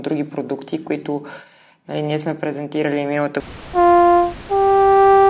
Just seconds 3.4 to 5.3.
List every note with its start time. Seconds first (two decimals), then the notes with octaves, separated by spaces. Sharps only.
3.75 F4
4.52 G4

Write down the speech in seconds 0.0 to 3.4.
други продукти, които нали, ние сме презентирали миналата